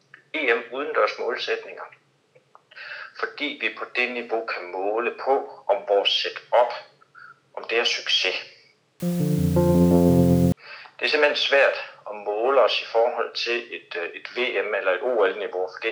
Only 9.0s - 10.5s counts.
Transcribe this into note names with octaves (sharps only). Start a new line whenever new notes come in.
F3
D3
F2
F3
F2
F2
C3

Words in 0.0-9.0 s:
EM-udendørs målsætninger, fordi vi på det niveau kan måle på, om vores setup, om det er succes.